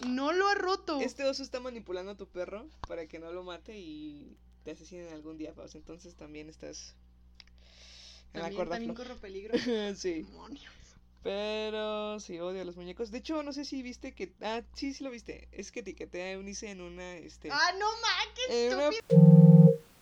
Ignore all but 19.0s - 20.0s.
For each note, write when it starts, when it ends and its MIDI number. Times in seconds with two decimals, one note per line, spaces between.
19.12 19.66 51
19.12 19.66 53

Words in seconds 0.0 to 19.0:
No lo ha roto. Este oso está manipulando a tu perro para que no lo mate y te asesinen algún día, Paus. Entonces también estás en la también, cuerda también corro peligro. sí. Demonios. Pero sí, odio a los muñecos. De hecho, no sé si viste que. Ah, sí, sí lo viste. Es que etiqueté a Eunice en una. Este, Ah, no ma, qué en una eres.